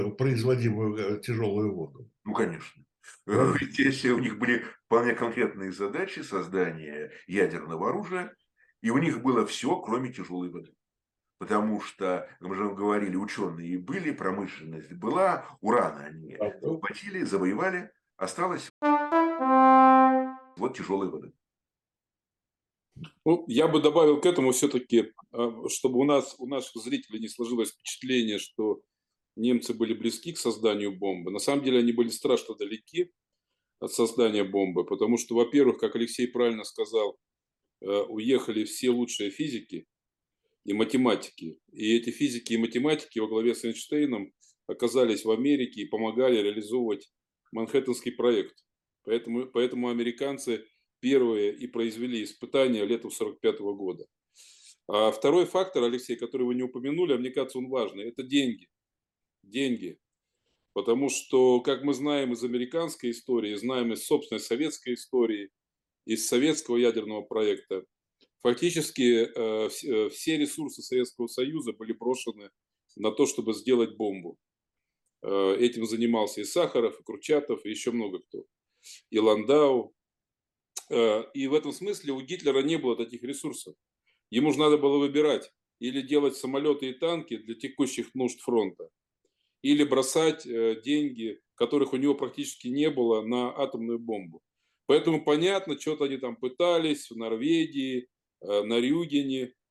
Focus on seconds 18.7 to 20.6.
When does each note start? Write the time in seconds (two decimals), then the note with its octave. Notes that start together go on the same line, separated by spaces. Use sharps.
18.82 D4
19.12 E4
19.41 C4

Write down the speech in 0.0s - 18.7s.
производимую тяжелую воду. Ну, конечно. Если у них были вполне конкретные задачи создания ядерного оружия, и у них было все, кроме тяжелой воды. Потому что, как мы же говорили, ученые были, промышленность была, урана они захватили, завоевали, осталась